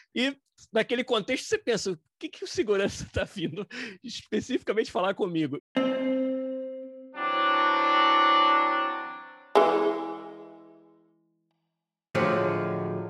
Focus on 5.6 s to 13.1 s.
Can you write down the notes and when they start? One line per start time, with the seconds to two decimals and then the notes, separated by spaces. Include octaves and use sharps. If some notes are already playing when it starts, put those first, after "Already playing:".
5.77 C4
7.15 E3 F#3 C4 D4
9.55 E3 G#3
12.15 A2 D3 F3 F#3 G#3